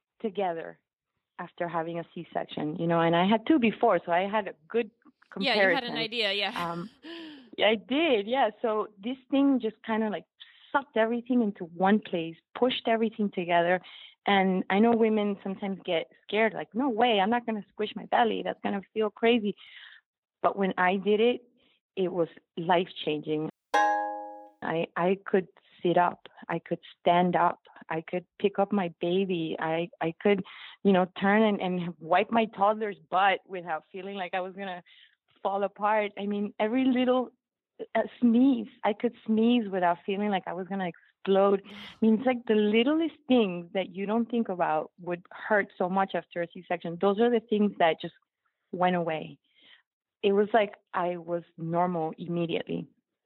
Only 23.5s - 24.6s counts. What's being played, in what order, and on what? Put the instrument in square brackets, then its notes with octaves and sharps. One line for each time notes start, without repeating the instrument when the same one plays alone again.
[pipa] D#4 C5 G#5 A#5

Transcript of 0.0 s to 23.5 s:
together after having a C-section, you know. And I had two before, so I had a good comparison. Yeah, you had an idea. Yeah. Um, yeah, I did. Yeah. So this thing just kind of like sucked everything into one place, pushed everything together. And I know women sometimes get scared, like, no way, I'm not going to squish my belly. That's going to feel crazy. But when I did it, it was life changing.